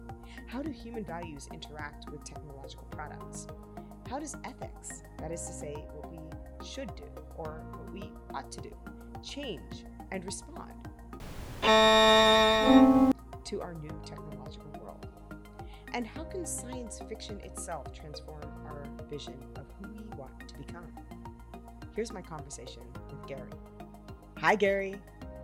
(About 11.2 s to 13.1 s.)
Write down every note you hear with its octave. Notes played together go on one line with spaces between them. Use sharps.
A3 A#6
C4 C#4